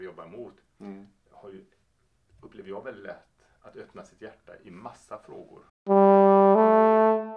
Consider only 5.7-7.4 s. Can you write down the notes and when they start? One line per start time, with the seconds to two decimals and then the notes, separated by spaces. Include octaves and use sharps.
5.89 G3
6.55 A3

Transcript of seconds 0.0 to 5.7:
jobbar mot, mm. har ju, upplever jag väldigt lätt att öppna sitt hjärta i massa frågor